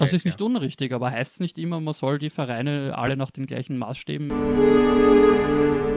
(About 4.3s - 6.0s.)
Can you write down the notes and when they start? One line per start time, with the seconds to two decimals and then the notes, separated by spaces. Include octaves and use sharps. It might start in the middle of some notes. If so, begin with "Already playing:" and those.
Already playing: D3 G#3 B3 D4
4.54 G#4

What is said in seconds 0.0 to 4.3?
Das ist nicht ja. unrichtig, aber heißt es nicht immer, man soll die Vereine alle nach den gleichen Maßstäben